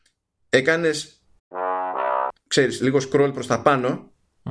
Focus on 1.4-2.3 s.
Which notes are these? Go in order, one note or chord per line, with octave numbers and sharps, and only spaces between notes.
F#2
C2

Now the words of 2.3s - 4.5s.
ξέρεις, λίγο scroll προς τα πάνω,